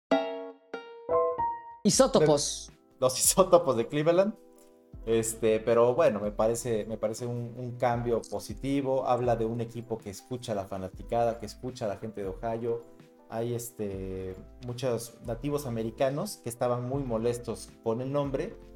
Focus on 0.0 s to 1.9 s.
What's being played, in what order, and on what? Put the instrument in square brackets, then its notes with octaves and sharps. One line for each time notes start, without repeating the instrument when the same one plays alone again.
[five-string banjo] C#4 A#4 E5
A#4
[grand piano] B4 E5 C6
A#5